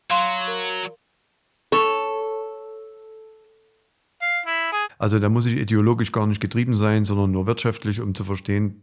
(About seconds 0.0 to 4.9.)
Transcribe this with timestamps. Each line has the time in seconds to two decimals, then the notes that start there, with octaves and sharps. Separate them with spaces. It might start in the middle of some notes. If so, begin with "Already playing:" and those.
0.10 F#3 F5 C6
0.47 A#4
1.72 A4 C#5
4.22 F5
4.46 E4
4.72 G#4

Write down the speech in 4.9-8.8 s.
Also da muss ich ideologisch gar nicht getrieben sein, sondern nur wirtschaftlich, um zu verstehen,